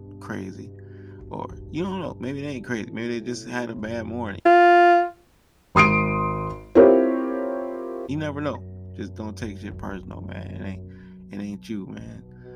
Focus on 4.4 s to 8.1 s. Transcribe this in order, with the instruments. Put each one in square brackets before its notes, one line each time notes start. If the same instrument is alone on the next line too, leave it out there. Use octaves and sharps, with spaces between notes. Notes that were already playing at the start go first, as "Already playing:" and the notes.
[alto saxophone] F4
[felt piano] G#1 C6 D#6 C7 D7
C4 E4 F4 G4 A#4 C#5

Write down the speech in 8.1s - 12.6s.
You never know. Just don't take shit personal, man. It ain't it ain't you, man.